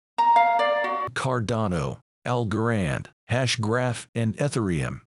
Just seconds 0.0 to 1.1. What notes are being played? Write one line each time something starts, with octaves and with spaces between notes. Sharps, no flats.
A#5
F5
D5
F#4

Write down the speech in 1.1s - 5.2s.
Cardano, Algorand, Hashgraph, and Ethereum